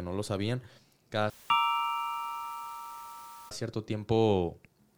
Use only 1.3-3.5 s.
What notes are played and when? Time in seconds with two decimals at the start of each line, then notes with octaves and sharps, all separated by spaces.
1.50 A#5 D6 E6 D7 F7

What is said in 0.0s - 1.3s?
no lo sabían, cada